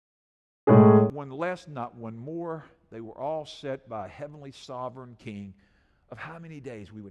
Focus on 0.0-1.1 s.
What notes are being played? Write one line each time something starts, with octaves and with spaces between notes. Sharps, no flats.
A2 G#3 C#4 G#4